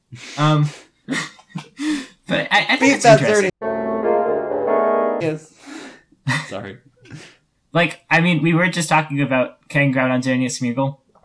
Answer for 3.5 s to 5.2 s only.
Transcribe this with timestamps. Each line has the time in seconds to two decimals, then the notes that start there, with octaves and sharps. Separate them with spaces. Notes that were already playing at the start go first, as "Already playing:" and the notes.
3.62 C2 F#2 A3
4.02 G#3 A#3 F4
4.26 D2
4.50 G2 C#3
4.67 A3 B3 D4 D#4 G#4 A#4